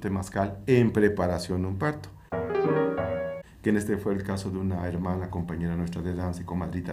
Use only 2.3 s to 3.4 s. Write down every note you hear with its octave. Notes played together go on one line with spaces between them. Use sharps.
E2 A#4
G#4
G4
D#3 G3 C#4
A#4
E2 C#5